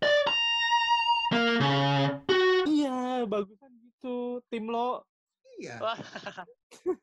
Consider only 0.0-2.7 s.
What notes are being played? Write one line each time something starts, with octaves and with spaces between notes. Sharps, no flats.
D5
A#5
A#3
C#3
F#4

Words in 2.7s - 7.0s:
iya, bagusan gitu. Tim lo, Iya. Wah.